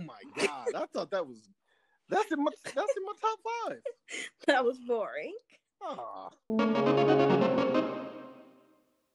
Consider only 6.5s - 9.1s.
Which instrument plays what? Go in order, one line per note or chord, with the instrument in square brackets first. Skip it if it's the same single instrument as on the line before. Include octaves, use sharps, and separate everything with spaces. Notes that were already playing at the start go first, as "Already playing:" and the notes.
Already playing: [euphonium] A3
[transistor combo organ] A#3 C#4
[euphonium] C#3 [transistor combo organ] A#3 C#4
[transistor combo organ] C4 D#4
C#4 F4
D#4 F#4
C#4 F4
F#3 A#3
[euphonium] C3 [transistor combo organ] A3 C4
[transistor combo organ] A#3 C#4
C4 D#4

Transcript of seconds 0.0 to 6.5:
my god, I thought that was that's in my that's in my top five. That was boring. Aw.